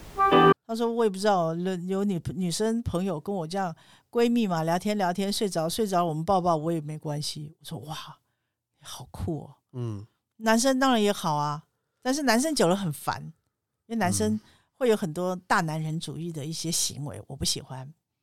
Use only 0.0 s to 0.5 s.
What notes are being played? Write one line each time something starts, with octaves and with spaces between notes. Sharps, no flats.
G4
E3 B3 D4 G4 A4